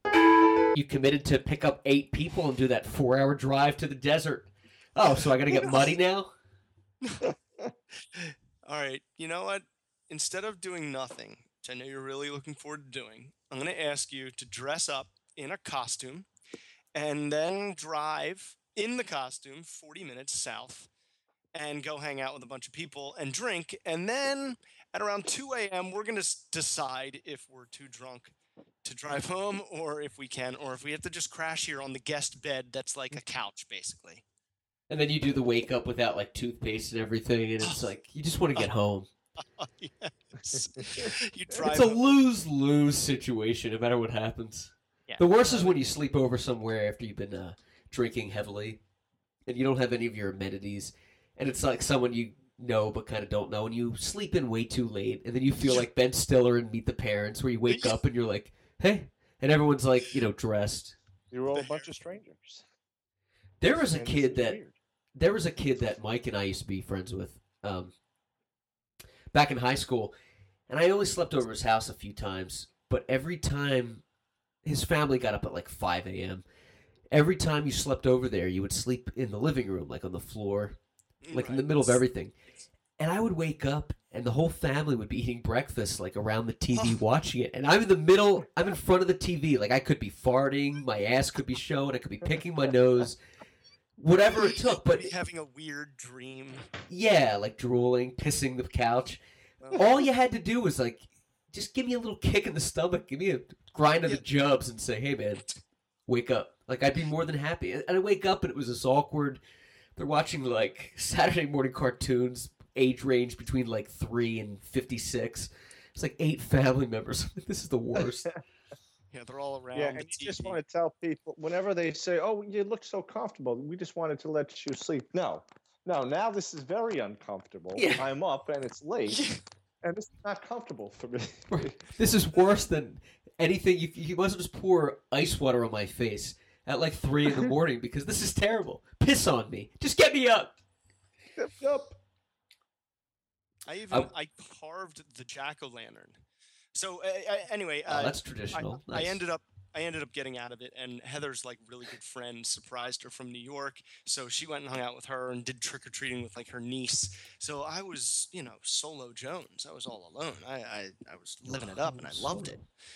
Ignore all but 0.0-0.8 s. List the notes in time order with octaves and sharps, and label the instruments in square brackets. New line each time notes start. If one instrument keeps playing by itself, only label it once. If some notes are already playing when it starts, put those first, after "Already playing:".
[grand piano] G#4
[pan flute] E4 [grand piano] A4
[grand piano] A4
B4